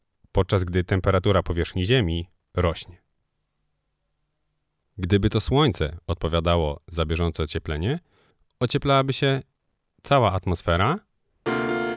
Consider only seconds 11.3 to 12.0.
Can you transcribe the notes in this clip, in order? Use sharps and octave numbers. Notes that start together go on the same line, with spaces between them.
D2 C3 A#3 F4
F4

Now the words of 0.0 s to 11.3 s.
podczas gdy temperatura powierzchni Ziemi rośnie. Gdyby to Słońce odpowiadało za bieżące ocieplenie, ocieplałaby się cała atmosfera,